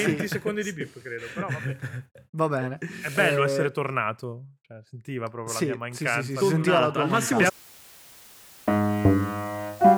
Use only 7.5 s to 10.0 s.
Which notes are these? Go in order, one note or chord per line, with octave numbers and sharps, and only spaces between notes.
G#2
G2
G3 F#4 F5